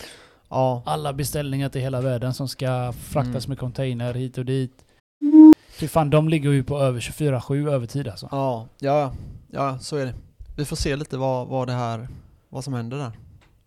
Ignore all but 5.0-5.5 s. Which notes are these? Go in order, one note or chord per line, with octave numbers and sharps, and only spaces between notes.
D4
D#4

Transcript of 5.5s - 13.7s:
Fy fan, de ligger ju på över 24-7 övertid alltså. ja, ja, ja, så är det. Vi får se lite vad, vad det här, vad som händer där.